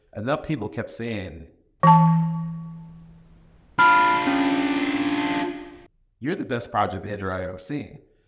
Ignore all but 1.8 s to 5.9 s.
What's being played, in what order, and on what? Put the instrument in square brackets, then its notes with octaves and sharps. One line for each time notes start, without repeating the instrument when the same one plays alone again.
[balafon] E3 A5
[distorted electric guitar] D4 F4 [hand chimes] B5 F6
[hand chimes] C#4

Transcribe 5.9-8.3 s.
you're the best project manager I've ever seen.